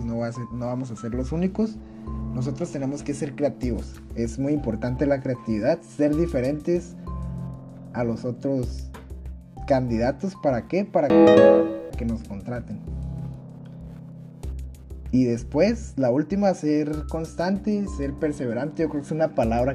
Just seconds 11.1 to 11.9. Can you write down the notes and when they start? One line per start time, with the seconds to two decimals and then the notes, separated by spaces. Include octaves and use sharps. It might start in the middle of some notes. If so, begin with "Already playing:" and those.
Already playing: E2 E3 G#3
11.27 D#5
11.37 C#5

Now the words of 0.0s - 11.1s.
no, no vamos a ser los únicos. Nosotros tenemos que ser creativos. Es muy importante la creatividad, ser diferentes a los otros candidatos para qué? Para